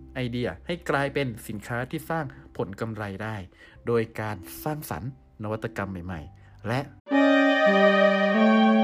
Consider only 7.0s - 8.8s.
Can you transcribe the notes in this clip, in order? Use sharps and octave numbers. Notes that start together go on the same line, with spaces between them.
C#4 D5 D#5 G5
G3
A3 C#5 G5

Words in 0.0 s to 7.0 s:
ไอเดียให้กลายเป็นสินค้าที่สร้างผลกำไรได้โดยการสร้างสรรค์นวัตกรรมใหม่ ๆ และ